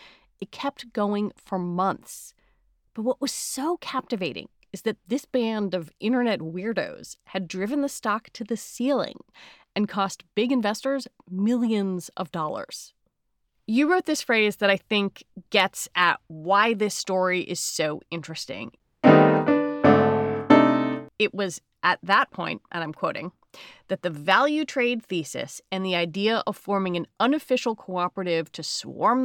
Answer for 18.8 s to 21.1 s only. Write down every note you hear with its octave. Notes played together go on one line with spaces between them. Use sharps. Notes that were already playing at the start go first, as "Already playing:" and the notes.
D#3 G3 A3 B3 C4 D#4
D4 B4
G#1 D3 A3 D4
C3 A3 D4 D#4 A4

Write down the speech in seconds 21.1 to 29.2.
It was at that point, and I'm quoting, that the value trade thesis and the idea of forming an unofficial cooperative to swarm